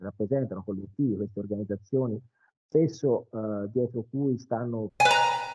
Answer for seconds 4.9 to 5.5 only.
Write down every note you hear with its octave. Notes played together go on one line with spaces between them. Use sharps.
G#5
B4
A#5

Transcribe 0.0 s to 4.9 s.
rappresentano collettivi, queste organizzazioni, spesso eh, dietro cui stanno